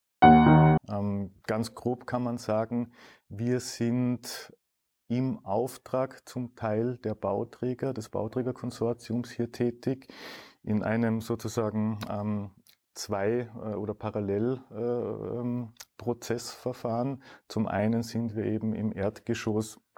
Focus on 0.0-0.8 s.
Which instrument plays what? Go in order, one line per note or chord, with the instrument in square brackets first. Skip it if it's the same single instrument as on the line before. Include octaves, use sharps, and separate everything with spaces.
[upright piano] D#2 F#5
D#3